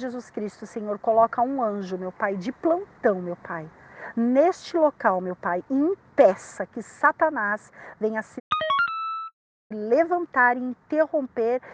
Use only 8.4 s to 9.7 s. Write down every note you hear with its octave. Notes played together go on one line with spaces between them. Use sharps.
D#6
D#5
C#6
F6
E6